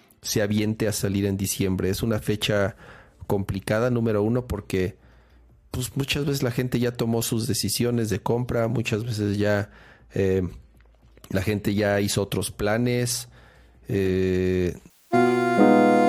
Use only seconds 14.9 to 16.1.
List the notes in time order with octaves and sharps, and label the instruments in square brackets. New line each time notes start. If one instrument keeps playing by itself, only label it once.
[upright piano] B2 [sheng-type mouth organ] F4 F5
[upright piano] G#3 B3 D#4